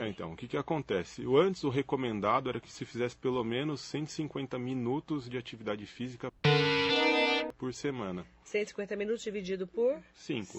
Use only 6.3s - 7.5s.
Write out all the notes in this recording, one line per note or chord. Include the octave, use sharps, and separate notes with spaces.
D3 C#4 D4 A#4 B4 A5
B3 D4 D#4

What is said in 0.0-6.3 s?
É, então, o que, que acontece? O antes, o recomendado era que se fizesse pelo menos 150 minutos de atividade física